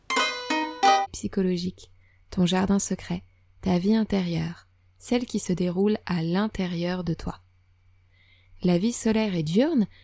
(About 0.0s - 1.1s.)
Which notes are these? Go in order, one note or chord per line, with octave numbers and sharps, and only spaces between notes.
C6
B4 C5 D#5 B5
D#4
G4 B4 D#5